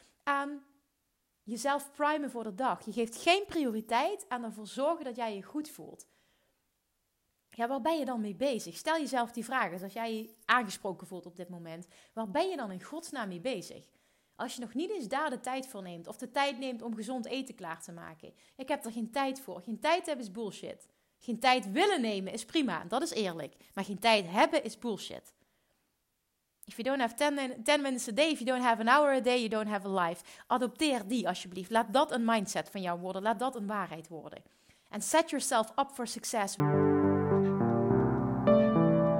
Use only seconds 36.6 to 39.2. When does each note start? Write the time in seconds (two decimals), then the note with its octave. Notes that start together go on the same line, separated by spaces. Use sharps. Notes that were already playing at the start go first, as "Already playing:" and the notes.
Already playing: D3 G3
36.73 G2
37.03 G2
37.31 G3
37.60 A#2
37.90 C2
38.18 C2
38.47 A3 D5
38.76 E3